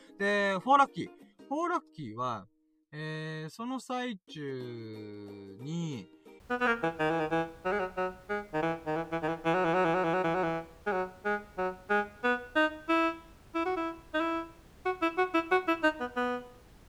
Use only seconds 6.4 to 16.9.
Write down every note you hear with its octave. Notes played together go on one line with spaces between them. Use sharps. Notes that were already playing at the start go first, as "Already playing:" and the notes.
B3
B3
A#3
E3
D#3
E3
D#3
E3
F#3
G#3
F#3
F#3
G#3
D#3
E3
D#3
E3
E3
D#3
E3
E3
F#3
E3
F#3
E3
F#3
E3
F#3
E3
F#3
E3
G#3
F#3
G#3
F#3
G#3
B3
D#4
E4
E4
F#4
E4
D#4
E4
F#4
E4
F#4
E4
F#4
E4
D#4
B3
B3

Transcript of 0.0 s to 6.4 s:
う。で、4ラッキー。4ラッキーは、えー、その最中に、